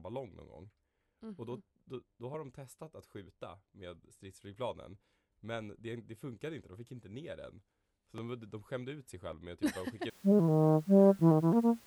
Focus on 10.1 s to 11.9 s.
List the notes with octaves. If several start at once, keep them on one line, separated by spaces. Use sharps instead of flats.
G3
G#3
E3
D#3
G3
E3
D#3
E3
A#3
A#3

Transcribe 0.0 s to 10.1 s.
ballong någon gång. Och då, Mhm. då, då har de testat att skjuta med stridsflygplanen. Men det, det funkade inte, de fick inte ner den. Så de, de skämde ut sig själv med att typ skicka